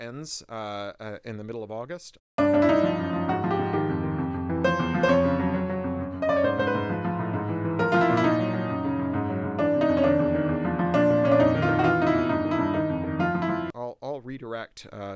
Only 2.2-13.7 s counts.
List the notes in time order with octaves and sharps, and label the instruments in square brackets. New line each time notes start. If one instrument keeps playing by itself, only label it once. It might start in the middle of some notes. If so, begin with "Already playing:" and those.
[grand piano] G2 D4
G2 D4
E4
G2 D#4
F3
F#2
F3
G#2 F#4
F3
G4
G#2
D#3 G4
F2
D#3
F2
F2
E3
F3 C5
E2
F3
C5
F2 C#5
C#3
F#3
F#3
F#3
F2
F#2
F#2
D#5
F#2 D5
C#5
G#2 C5
G#2 C5
B4
G#2
F3
F3
A2
G#2
E3
E3
F3 A#4
F3 F4
E4
A#2
E4
A#2 D#4
F#3
F#3
F#2
C#3
F#2
G#2
F#3
G#2
E3 D4
C3
D#4
F2
C#4
D#3 D4
E2
D#3
E2
F3
F3
A#2 D4
A#2
A#2 C#4
D4
F2 D#4
D#3
F4
D#3
F#4
E3 F4
C3 D#4
E4
E2
G2 D#4
D#3
E4
G2
D#3 D#4
F2
D#3
F3 F4
F3
E4
F3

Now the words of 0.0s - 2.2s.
ends uh, uh, in the middle of August,